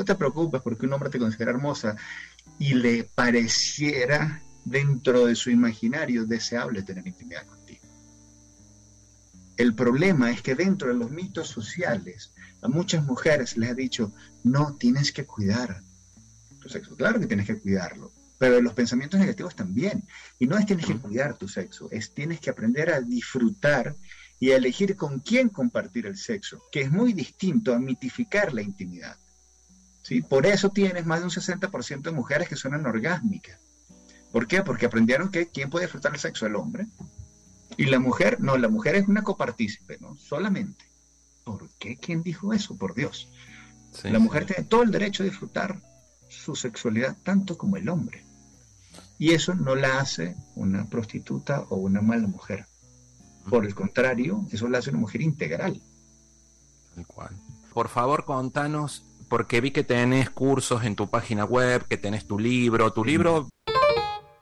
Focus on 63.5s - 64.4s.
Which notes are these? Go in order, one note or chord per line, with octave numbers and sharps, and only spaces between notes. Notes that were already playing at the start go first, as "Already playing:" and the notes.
A4
C5
D5
A#4
G#4